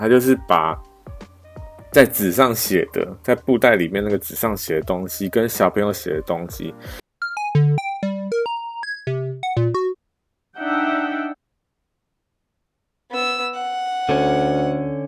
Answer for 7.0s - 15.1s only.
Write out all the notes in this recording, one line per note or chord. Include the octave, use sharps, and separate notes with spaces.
F6
G#5
D3
G5
G3
A#4
A#5
G#6
C3
F#5
A#2
F#4
D4 D#4 E5 F#5 G5
B3 E6
F#5
D2 D3 C#4